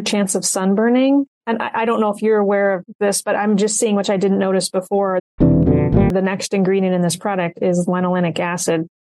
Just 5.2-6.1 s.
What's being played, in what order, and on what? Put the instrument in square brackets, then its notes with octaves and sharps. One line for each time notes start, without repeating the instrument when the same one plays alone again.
[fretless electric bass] E1 C3 E3 D4
F2 B2 D3
G#1 A#2 G3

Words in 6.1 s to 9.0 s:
The next ingredient in this product is linolenic acid.